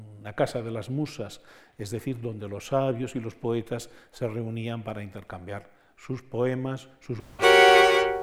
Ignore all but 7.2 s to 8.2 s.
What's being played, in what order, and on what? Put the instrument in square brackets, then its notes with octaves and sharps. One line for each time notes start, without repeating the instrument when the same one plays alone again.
[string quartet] F#4 G4 A#4 C#5 F#5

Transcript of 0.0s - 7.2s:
una casa de las musas, es decir, donde los sabios y los poetas se reunían para intercambiar sus poemas, sus